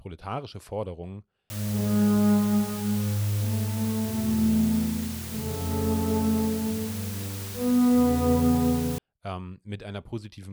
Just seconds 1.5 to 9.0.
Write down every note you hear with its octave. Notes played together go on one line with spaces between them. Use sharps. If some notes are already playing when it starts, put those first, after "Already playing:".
Already playing: G#2
G#3
G#2
A3
E2 B2
F2 C#3 A3
G2
B3
E2 C#3